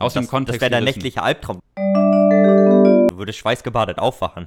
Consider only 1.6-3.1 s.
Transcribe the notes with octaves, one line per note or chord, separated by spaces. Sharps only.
G3 D5
D4 E5
D4 D5
G3 A4
D4 G4
A4
B3 G4
F4 D5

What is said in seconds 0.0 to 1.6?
Aus das, dem Kontext Das wäre der nächtliche Albtraum.